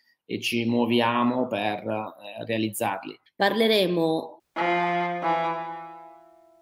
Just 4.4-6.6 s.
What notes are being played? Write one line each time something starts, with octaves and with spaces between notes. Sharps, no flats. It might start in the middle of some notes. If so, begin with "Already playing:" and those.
F3
E3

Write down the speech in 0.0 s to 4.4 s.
e, ci muoviamo per eh, realizzarli. Parleremo